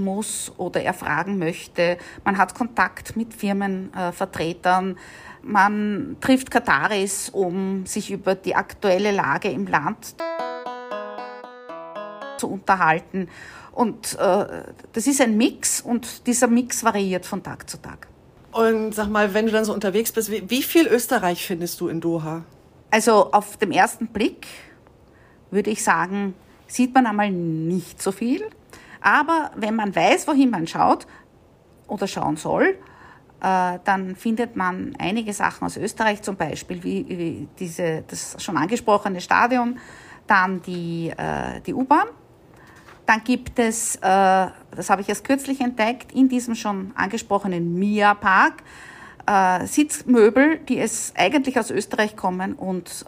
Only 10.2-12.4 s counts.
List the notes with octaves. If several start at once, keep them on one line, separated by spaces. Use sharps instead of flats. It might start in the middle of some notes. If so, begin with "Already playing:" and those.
Already playing: E4
B3
B3
G#3
B3
B3
E3
G#3
C#4